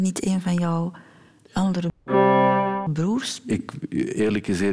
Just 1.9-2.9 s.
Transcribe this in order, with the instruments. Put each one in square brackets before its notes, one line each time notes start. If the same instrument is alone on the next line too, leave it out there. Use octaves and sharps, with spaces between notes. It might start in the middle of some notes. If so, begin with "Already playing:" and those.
[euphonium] C3 [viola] G3